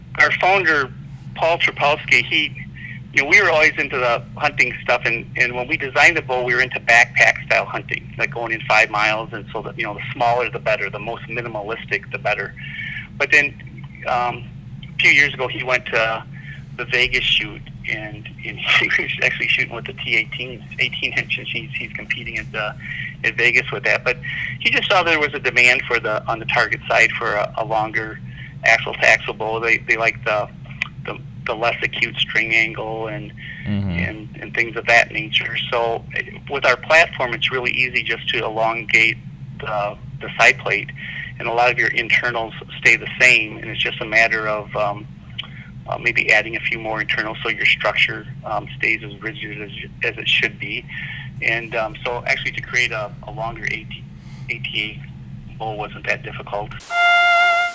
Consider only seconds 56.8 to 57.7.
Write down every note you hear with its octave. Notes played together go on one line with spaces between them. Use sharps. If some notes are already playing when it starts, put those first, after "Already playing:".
F5